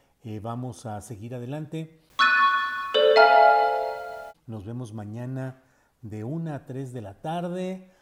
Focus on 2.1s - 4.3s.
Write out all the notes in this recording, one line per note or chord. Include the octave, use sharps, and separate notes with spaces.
C#6 E6 F#6 A6 D#7
A4 C5 D5
E5 F5 G#5 A#5 F6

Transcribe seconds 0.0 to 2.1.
eh, vamos a seguir adelante.